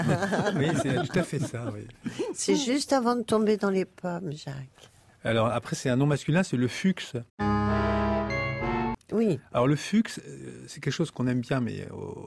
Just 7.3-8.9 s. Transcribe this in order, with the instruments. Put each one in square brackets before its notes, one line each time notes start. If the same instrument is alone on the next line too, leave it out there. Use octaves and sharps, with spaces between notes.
[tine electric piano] C#2 G#2 A6 [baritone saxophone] G#3
[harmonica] E4 G4 A#4
[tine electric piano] C3 C7 [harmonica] C#5
[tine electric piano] G1 [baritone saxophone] A#2 [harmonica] F#4 A4